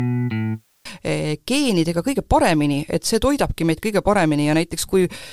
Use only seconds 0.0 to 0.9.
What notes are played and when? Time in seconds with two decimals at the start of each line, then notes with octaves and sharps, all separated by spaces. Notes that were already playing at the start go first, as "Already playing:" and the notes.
Already playing: B2
0.31 A2